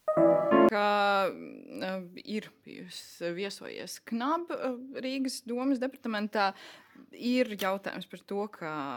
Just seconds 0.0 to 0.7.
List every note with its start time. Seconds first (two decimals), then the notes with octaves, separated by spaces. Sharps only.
0.08 D#5
0.17 E3 D5 E5
0.51 A3 C#4 F4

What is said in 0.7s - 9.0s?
Uh, ir viesojies KNAB Rīgas domas departamentā. Ir jautājums par to, ka